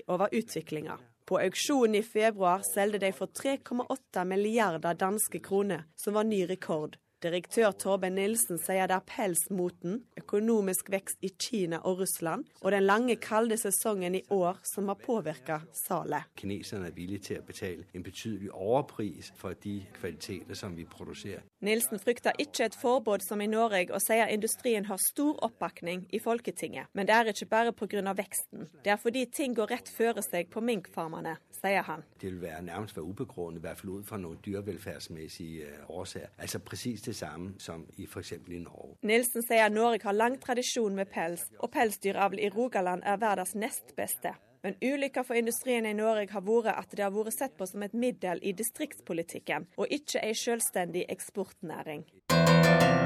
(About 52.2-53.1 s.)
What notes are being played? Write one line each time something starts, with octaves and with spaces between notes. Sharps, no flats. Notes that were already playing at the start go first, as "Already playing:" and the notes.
E2 C5
E2 C5
F3 D5
C3 F5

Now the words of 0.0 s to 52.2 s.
over utviklinga. På auksjonen i februar solgte de for 3,8 milliarder danske kroner, som var ny rekord. Direktør Torben Nilsen sier det er pelsmoten, økonomisk vekst i Kina og Russland og den lange, kalde sesongen i år som har påvirka salet. Kineserne er villige til å betale en betydelig overpris for de kvaliteter som vi produserer. Nilsen frykter ikke et forbud som i Norge, og sier industrien har stor oppbakning i Folketinget. Men det er ikke bare pga. veksten. Det er fordi ting går rett føre seg på minkfarmene, sier han. Det vil være nærmest være ubegrunnet, i hvert fall ut fra noen dyrevelferdsmessige årsaker. Altså presis det samme som i f.eks. Norge. Nilsen sier Norge har lang tradisjon med pels, og pelsdyravl i Rogaland er verdens nest beste. Men ulykka for industrien i Norge har vært at det har vært sett på som et middel i distriktspolitikken, og ikke ei selvstendig eksportnæring.